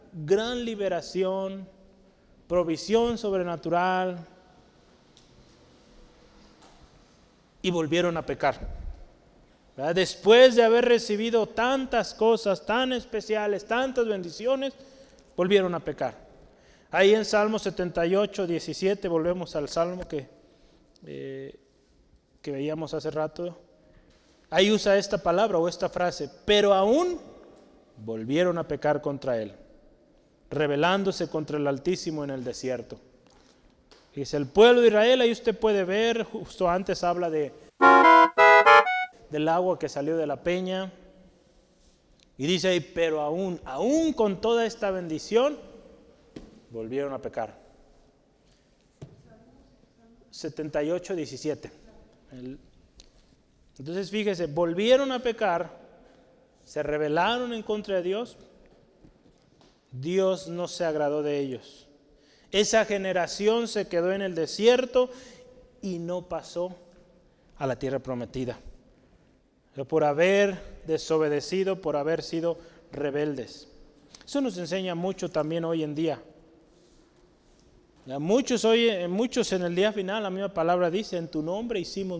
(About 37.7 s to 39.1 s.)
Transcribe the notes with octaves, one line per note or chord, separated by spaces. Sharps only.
C#4 F4 F#4 A#4
E4 B4 F5 C6
G#4 B4 E5 E6
A4 A#4 D5 G#5 C6
F#5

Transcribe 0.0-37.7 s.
gran liberación, provisión sobrenatural, y volvieron a pecar. Después de haber recibido tantas cosas tan especiales, tantas bendiciones, volvieron a pecar. Ahí en Salmo 78, 17, volvemos al Salmo que, eh, que veíamos hace rato. Ahí usa esta palabra o esta frase, pero aún volvieron a pecar contra él, rebelándose contra el Altísimo en el desierto. Dice el pueblo de Israel, ahí usted puede ver, justo antes habla de,